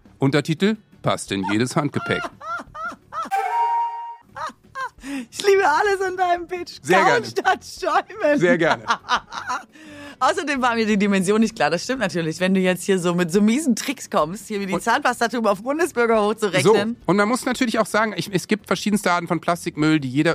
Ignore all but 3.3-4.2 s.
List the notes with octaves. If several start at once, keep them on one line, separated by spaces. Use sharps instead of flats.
G5
A4
F#5
A#5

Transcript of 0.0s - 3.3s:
Untertitel passt in jedes Handgepäck.